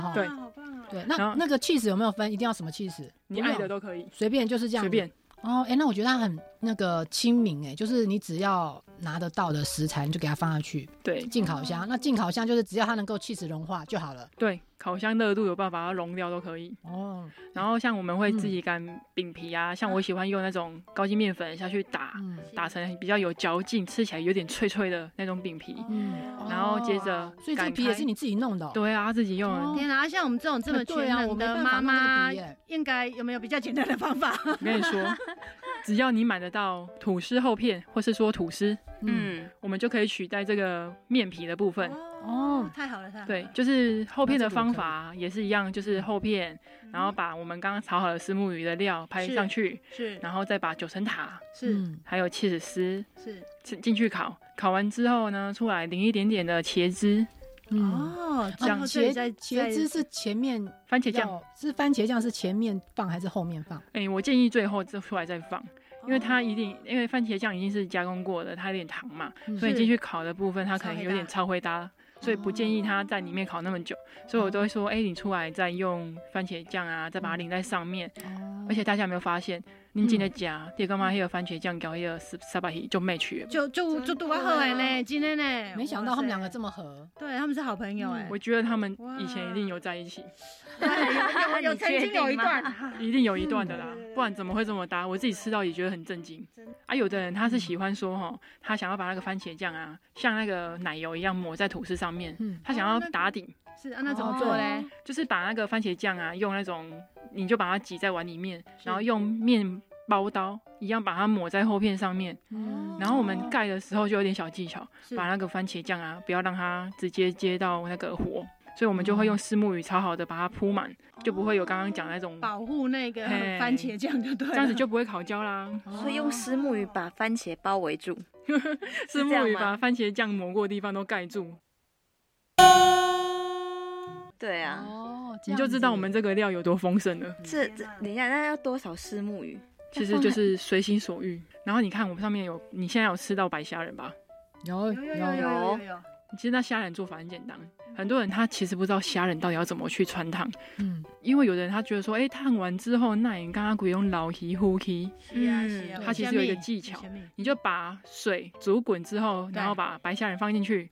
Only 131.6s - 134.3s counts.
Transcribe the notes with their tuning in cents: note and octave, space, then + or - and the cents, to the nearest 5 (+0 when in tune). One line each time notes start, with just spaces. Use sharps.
F#4 -45 F#5 +0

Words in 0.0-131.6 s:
哈，对，好棒啊！对，那那个 cheese 有没有分？一定要什么 cheese？？你爱的都可以，随便就是这样，随便。哦，哎，那我觉得它很那个清明，哎，就是你只要拿得到的食材，你就给它放下去。对，进烤箱，那进烤箱就是只要它能够气死融化就好了。对。烤箱热度有办法把它融掉都可以哦。然后像我们会自己擀饼皮啊，像我喜欢用那种高筋面粉下去打，打成比较有嚼劲，吃起来有点脆脆的那种饼皮。嗯，然后接着，所以这皮也是你自己弄的？对啊，自己用的。天啊，像我们这种这么全能的妈妈，应该有没有比较简单的方法？我跟你说，只要你买得到吐司厚片，或是说吐司，嗯，我们就可以取代这个面皮的部分。哦，太好了，太好了。对，就是厚片的方法也是一样，就是厚片，然后把我们刚刚炒好的石木鱼的料拍上去，是，然后再把九层塔是，还有切子丝是。进去烤，烤完之后呢，出来淋一点点的茄汁。哦，讲茄茄汁是前面番茄酱。是番茄酱是前面放还是后面放？哎，我建议最后再出来再放，因为它一定因为番茄酱已经是加工过的，它有点糖嘛，所以进去烤的部分它可能有点超会搭。所以不建议它在里面烤那么久，所以我都会说，哎、欸，你出来再用番茄酱啊，再把它淋在上面。哦、而且大家有没有发现？您今天加，爹干嘛还有番茄酱搞一个沙沙巴鱼就 match 了，就就就多合哎呢，今天呢，没想到他们两个这么合，对，他们是好朋友哎，我觉得他们以前一定有在一起，有有 曾经有一段，一定有一段的啦，不然怎么会这么搭？我自己吃到也觉得很震惊。啊，有的人他是喜欢说哈，他想要把那个番茄酱啊，像那个奶油一样抹在吐司上面，他想要打底。是啊，那怎么做嘞？就是把那个番茄酱啊，用那种。你就把它挤在碗里面，然后用面包刀一样把它抹在厚片上面。嗯，然后我们盖的时候就有点小技巧，把那个番茄酱啊，不要让它直接接到那个火，所以我们就会用虱目鱼炒好的把它铺满，就不会有刚刚讲那种保护那个番茄酱，就对，这样子就不会烤焦啦。所以用虱目鱼把番茄包围住，虱目鱼把番茄酱抹过的地方都盖住。